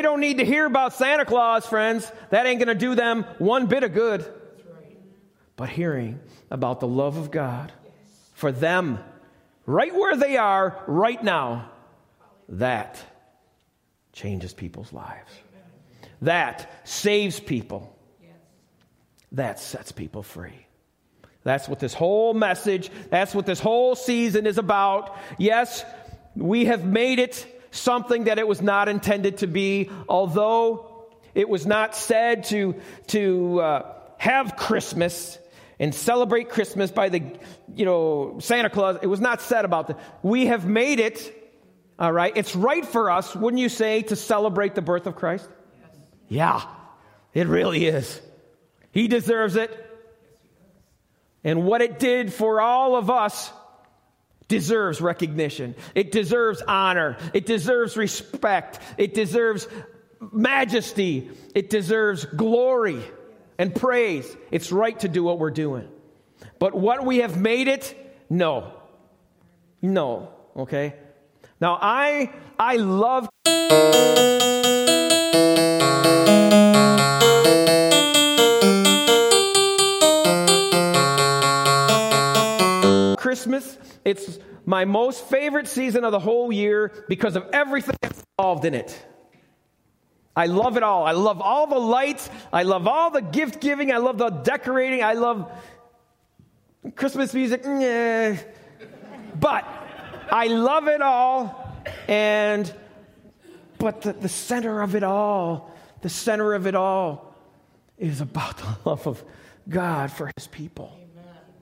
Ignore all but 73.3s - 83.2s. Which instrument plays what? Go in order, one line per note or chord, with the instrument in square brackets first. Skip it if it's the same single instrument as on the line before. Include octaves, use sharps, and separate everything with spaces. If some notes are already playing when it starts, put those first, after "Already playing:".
[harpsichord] E4
D#3
B3
B3
B3
B3
E4
E4
E3
E3
C#3
E3
G#3
G#3
C#3
C#3
A#3
E3
E3
D4
D4
A#3
G3
D4
A#3
G4
G4
G4
D#4
F3
G4
F3
C#3
C#3
C#3
C#3
A3
C#3
A3
F#3
G2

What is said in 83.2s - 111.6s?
Christmas. It's my most favorite season of the whole year because of everything involved in it. I love it all. I love all the lights. I love all the gift giving. I love the decorating. I love Christmas music. But I love it all. And but the, the center of it all, the center of it all is about the love of God for his people.